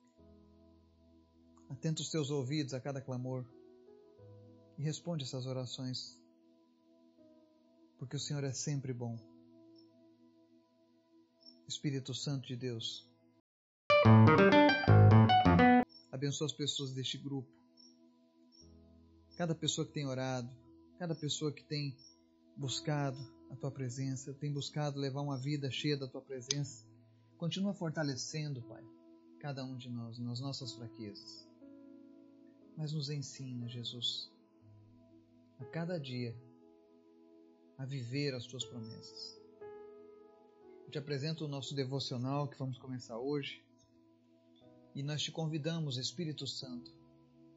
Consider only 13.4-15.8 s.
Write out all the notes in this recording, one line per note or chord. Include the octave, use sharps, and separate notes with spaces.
D5
A2
D#3
G3
D4
G5
G#1
A2
F#5
F2
B3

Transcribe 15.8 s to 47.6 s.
abençoa as pessoas deste grupo. Cada pessoa que tem orado, cada pessoa que tem buscado a tua presença, tem buscado levar uma vida cheia da tua presença, continua fortalecendo, Pai, cada um de nós nas nossas fraquezas. Mas nos ensina, Jesus, a cada dia a viver as tuas promessas. Eu te apresento o nosso devocional que vamos começar hoje e nós te convidamos, Espírito Santo,